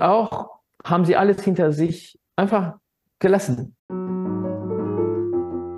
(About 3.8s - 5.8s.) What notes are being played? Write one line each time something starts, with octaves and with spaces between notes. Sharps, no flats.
F#3
F#3
G#2
G#2 C#5
F#3
A4
G#2
G#4
F3 A4
F3
F2
F2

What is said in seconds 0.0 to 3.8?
auch haben sie alles hinter sich einfach gelassen.